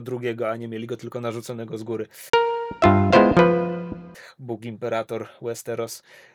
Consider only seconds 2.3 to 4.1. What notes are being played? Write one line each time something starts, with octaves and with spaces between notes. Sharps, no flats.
A#4
G2 F4 E5
G#3 B3 E4 F4 C5 F5
F3 B4